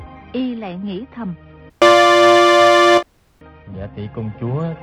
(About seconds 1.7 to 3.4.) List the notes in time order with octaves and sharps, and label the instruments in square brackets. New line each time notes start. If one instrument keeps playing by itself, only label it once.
[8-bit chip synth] F4 D5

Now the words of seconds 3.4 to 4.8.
Dạ tỷ công chúa